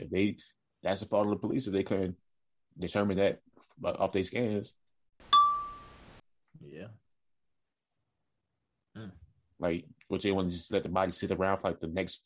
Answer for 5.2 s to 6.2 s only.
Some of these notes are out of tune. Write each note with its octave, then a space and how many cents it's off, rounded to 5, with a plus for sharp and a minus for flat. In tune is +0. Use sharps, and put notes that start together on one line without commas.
D6 -15